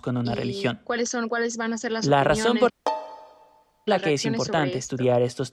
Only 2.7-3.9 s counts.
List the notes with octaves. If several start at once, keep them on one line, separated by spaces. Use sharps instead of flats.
D#5 A5